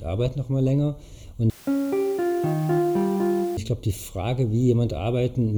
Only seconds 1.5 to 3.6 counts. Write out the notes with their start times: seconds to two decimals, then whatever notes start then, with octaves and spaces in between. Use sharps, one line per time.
1.67 C#4
1.92 G4
2.19 F4
2.44 D#3
2.69 F4
2.95 G3
3.20 F4